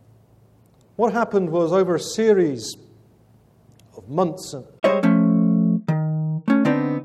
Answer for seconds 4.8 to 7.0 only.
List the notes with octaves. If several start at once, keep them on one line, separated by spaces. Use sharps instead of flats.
G3 G#3 C5 C#5 D#5 E5
F3 A3 C#4
D#3
A3 C#4
D3 B3 C4 D4 D#4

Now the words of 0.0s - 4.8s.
What happened was over a series of months and